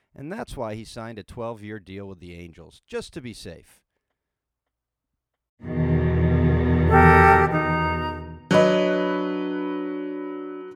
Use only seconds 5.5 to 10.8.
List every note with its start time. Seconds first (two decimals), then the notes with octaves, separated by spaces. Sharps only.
5.63 E2 B2 D#3
6.90 G4 A4 A#4
7.52 D#4 A#5
8.51 F#3 D4 B4 C#5 D#5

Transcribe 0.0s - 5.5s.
and that's why he signed a 12 year deal with the Angels, just to be safe.